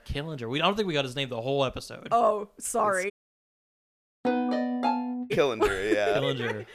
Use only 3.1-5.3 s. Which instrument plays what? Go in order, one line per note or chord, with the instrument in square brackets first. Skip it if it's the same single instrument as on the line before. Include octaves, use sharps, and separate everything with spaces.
[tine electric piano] B3 [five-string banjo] D#4 B4
[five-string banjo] D5 D#5
F5 G#5 A5